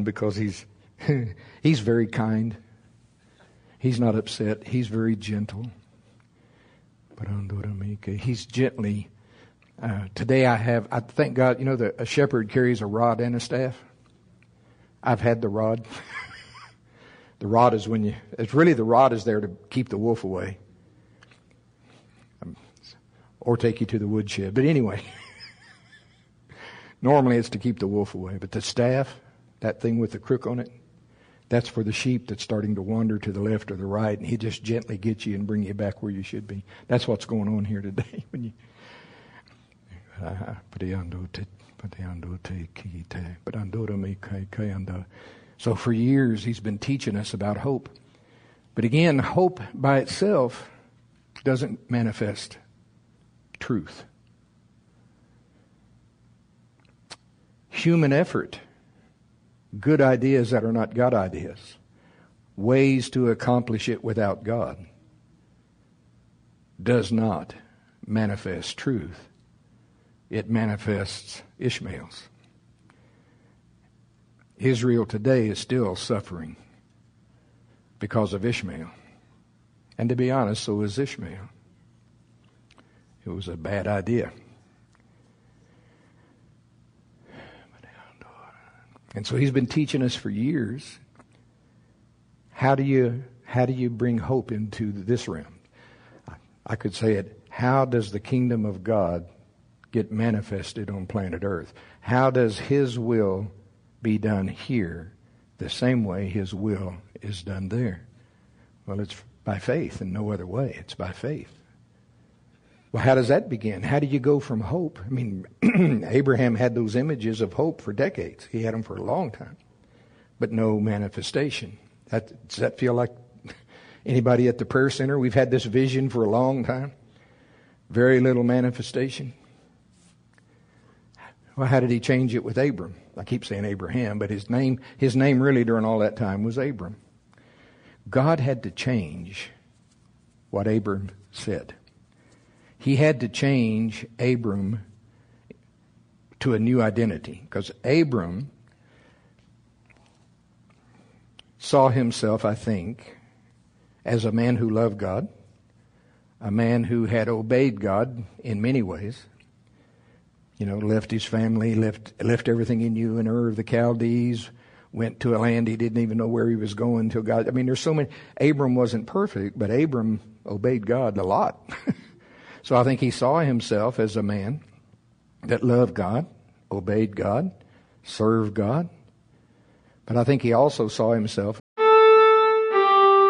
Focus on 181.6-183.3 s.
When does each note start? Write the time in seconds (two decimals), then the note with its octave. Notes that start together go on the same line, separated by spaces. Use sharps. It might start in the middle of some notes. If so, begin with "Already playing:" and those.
181.78 A4
182.71 G4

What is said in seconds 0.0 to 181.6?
because he's he's very kind. He's not upset. He's very gentle. He's gently. Uh, today I have. I thank God. You know, the, a shepherd carries a rod and a staff. I've had the rod. the rod is when you. It's really the rod is there to keep the wolf away, or take you to the woodshed. But anyway, normally it's to keep the wolf away. But the staff, that thing with the crook on it, that's for the sheep that's starting to wander to the left or the right, and he just gently gets you and bring you back where you should be. That's what's going on here today. when you so for years he's been teaching us about hope. But again, hope by itself doesn't manifest truth. Human effort good ideas that are not God ideas, ways to accomplish it without God, does not manifest truth. It manifests Ishmael's. Israel today is still suffering because of Ishmael. And to be honest, so is Ishmael. It was a bad idea. And so he's been teaching us for years. How do you, how do you bring hope into this realm? I could say it, how does the kingdom of God get manifested on planet earth? How does his will be done here the same way his will is done there? Well, it's by faith and no other way. It's by faith. Well, how does that begin? How do you go from hope? I mean, Abraham had those images of hope for decades. He had them for a long time, but no manifestation. That, does that feel like anybody at the prayer center? We've had this vision for a long time. Very little manifestation. Well, how did he change it with Abram? I keep saying Abraham, but his name, his name really during all that time was Abram. God had to change what Abram said he had to change Abram to a new identity because Abram saw himself, I think, as a man who loved God, a man who had obeyed God in many ways. You know, left his family, left left everything he knew in Ur of the Chaldees, went to a land he didn't even know where he was going until God. I mean, there's so many. Abram wasn't perfect, but Abram obeyed God a lot. So I think he saw himself as a man that loved God, obeyed God, served God. But I think he also saw himself